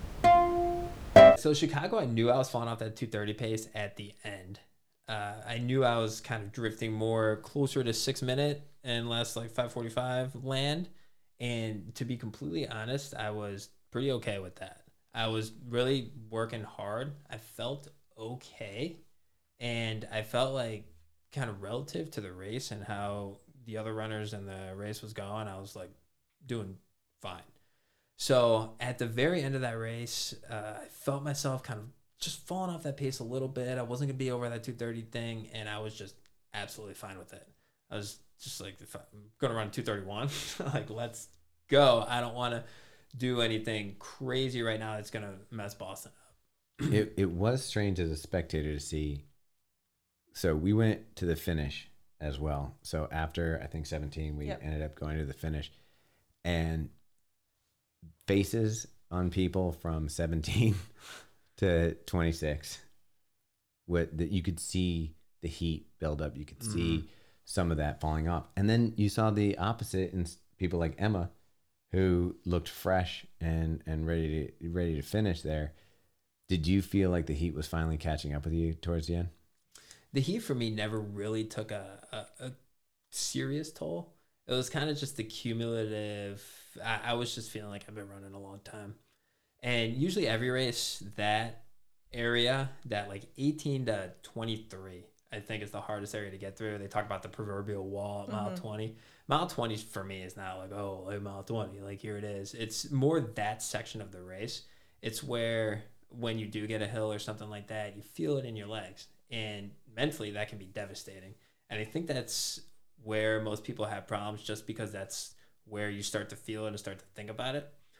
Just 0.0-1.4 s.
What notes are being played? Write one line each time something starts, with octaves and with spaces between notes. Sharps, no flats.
F4
G3 C4 E5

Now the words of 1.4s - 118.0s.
So Chicago, I knew I was falling off that 230 pace at the end. Uh, I knew I was kind of drifting more closer to six minute and less like 545 land. And to be completely honest, I was pretty okay with that. I was really working hard. I felt okay. And I felt like kind of relative to the race and how the other runners in the race was going, I was like doing fine. So at the very end of that race, uh, I felt myself kind of just falling off that pace a little bit. I wasn't gonna be over that 230 thing, and I was just absolutely fine with it. I was just like, if I'm gonna run 231, like let's go. I don't want to do anything crazy right now that's gonna mess Boston up. it it was strange as a spectator to see. So we went to the finish as well. So after I think 17, we Yep. ended up going to the finish, and faces on people from 17 to 26, what that you could see the heat build up. You could see mm-hmm. some of that falling off, and then you saw the opposite in people like Emma, who looked fresh and and ready to ready to finish there. Did you feel like the heat was finally catching up with you towards the end? the heat for me never really took a, a, a serious toll. It was kind of just the cumulative. I, I was just feeling like I've been running a long time. And usually every race, that area, that like 18 to 23, I think is the hardest area to get through. They talk about the proverbial wall at mile mm-hmm. 20. Mile 20 for me is not like, oh, like mile 20, like here it is. It's more that section of the race. It's where when you do get a hill or something like that, you feel it in your legs. And mentally, that can be devastating. And I think that's where most people have problems just because that's where you start to feel it and start to think about it.